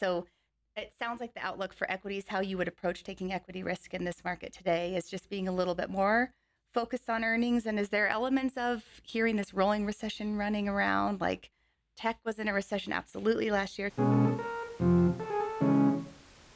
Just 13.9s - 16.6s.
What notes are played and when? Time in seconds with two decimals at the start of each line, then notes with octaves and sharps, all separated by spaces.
13.98 B2 G#3 C#4 G#4
14.11 A4
14.25 A4
14.39 A#4
14.79 F2 C3 F3
15.20 A4
15.30 G#4
15.40 A4
15.61 C#3 E3 G#3 C#4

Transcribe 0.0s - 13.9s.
So it sounds like the outlook for equities, how you would approach taking equity risk in this market today, is just being a little bit more focused on earnings. And is there elements of hearing this rolling recession running around? Like tech was in a recession absolutely last year.